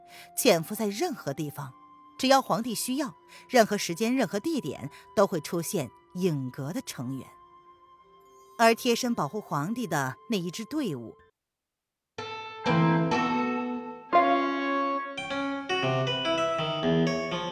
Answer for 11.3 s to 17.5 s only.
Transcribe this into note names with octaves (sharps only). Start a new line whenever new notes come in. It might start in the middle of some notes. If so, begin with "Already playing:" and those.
A4
E3 A3 A#3 C4 B4
B3 F#4 G4 A4
C#4 F4 C#5 F5
G5
C#4
F#4
C3
B4
E4
E5
D#3
E2
C#5
F3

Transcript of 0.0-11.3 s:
潜伏在任何地方，只要皇帝需要，任何时间、任何地点都会出现。影阁的成员，而贴身保护皇帝的那一支队伍，